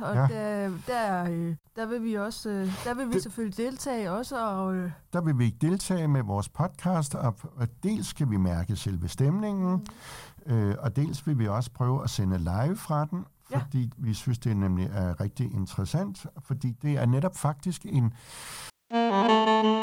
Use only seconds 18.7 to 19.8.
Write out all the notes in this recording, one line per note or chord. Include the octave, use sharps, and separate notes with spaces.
A#3
G3
A#3
A3
A3
A3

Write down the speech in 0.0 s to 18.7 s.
Og ja. der, der, øh, der vil vi også, øh, der vil vi det, selvfølgelig deltage også. Og, øh, der vil vi deltage med vores podcast, og, og dels skal vi mærke selve stemningen, mm. øh, og dels vil vi også prøve at sende live fra den, fordi ja. vi synes, det nemlig er rigtig interessant, fordi det er netop faktisk en